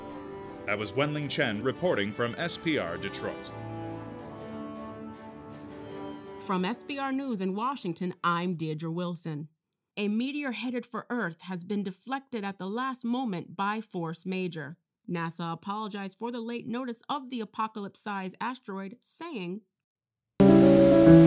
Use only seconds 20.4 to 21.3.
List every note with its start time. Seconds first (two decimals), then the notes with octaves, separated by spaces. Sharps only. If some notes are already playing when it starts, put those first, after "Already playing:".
Already playing: C#3 G3
20.48 E4
20.62 C#4
20.77 C#4
20.92 E4
21.06 E3